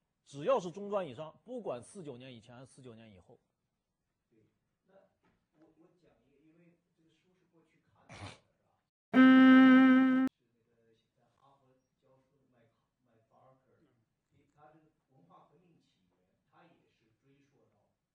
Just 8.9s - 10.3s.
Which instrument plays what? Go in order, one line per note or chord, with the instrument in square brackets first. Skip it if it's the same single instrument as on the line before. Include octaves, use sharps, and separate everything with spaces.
[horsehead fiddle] C4